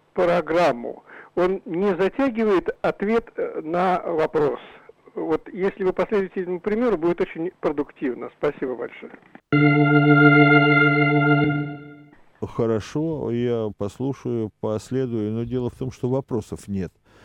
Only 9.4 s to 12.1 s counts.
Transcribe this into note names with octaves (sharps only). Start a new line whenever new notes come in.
D3 F5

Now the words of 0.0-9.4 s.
программу. Он не затягивает ответ э, на вопрос. Вот если вы последуете этому примеру, будет очень продуктивно. Спасибо большое.